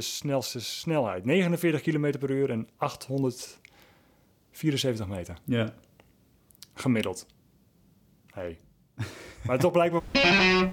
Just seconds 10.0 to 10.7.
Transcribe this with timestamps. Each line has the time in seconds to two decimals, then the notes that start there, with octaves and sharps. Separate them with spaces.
10.15 C#4
10.24 F3
10.32 G3
10.40 F#3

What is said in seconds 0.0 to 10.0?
snelste snelheid. 49 km per uur en 874 meter. Ja. Gemiddeld. Hey. Maar toch blijkbaar